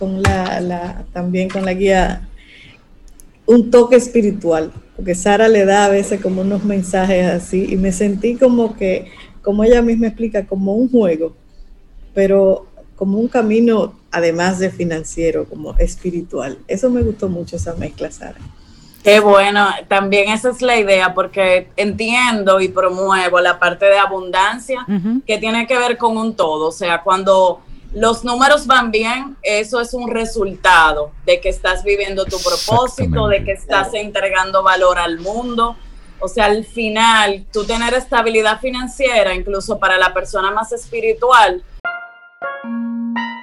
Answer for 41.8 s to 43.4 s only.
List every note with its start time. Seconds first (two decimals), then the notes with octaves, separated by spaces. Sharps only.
41.85 F5
42.42 C#5 F5
42.64 A#3
43.16 A#5 B5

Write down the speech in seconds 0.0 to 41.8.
la, también con la guía un toque espiritual, porque Sara le da a veces como unos mensajes así y me sentí como que, como ella misma explica, como un juego, pero como un camino, además de financiero, como espiritual. Eso me gustó mucho, esa mezcla, Sara. Qué bueno, también esa es la idea, porque entiendo y promuevo la parte de abundancia que tiene que ver con un todo. O sea, cuando los números van bien, eso es un resultado de que estás viviendo tu propósito, de que estás entregando valor al mundo. O sea, al final, tú tener estabilidad financiera, incluso para la persona más espiritual,